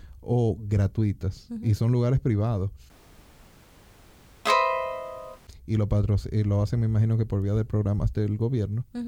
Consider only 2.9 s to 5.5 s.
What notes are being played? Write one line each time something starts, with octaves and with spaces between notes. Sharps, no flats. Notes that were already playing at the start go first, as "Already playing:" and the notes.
B4 C5 D#5 E5